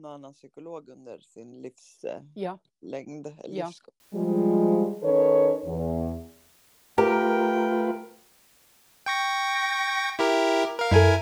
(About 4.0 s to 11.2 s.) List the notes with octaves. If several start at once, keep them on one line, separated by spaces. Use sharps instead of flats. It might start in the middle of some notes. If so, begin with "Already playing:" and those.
F3 G3 G#3
D#3 C#4 A4 B4 C#5
E2
A3 F4 G4 A#4 B4 G5
G5 C#6 A#6
E4 G4 A#4
A#4 F5
F#2 E4 A4 A#4 G#5